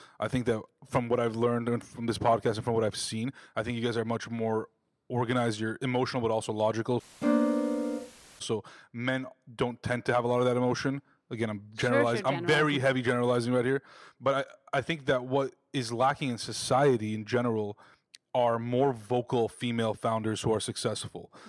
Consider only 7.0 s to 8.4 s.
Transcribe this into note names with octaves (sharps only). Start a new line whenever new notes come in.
A#3 B3 D4 C5